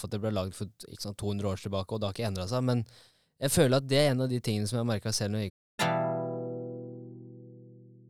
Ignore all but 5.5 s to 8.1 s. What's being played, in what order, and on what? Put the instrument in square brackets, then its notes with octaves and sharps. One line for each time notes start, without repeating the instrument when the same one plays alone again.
[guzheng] B2 E3 G3 E4 F5 A5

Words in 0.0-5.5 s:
for at det ble laget for sant, 200 år tilbake, og det har ikke endra seg. Men jeg føler at det er en av de tingene som jeg merka selv når jeg